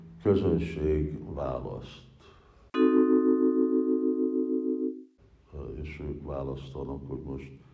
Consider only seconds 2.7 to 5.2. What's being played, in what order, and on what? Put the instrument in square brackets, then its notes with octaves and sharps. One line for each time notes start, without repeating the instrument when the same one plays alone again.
[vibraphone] C4 D#4 F#4 A4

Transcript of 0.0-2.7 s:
közönség választ,